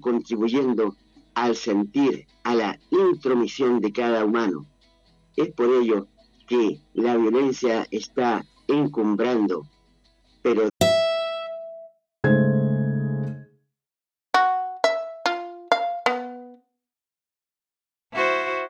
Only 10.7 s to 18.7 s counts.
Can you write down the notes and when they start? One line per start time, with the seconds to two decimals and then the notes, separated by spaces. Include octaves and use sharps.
10.81 E5
12.24 G#2 C#3 A3 G#4 C5 G#6
14.34 F#4
14.84 E5
15.26 F4
15.72 F5
16.06 B3
18.13 E4 F#4 C5